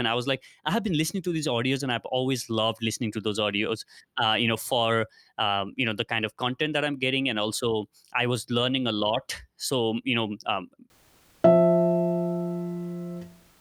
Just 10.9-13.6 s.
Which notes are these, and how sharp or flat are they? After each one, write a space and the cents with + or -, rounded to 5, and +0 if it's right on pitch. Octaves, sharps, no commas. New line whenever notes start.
F3 +0 E5 +0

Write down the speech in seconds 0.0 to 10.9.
And I was like, I have been listening to these audios, and I've always loved listening to those audios. Uh, you know, for um, you know the kind of content that I'm getting, and also I was learning a lot. So you know, um,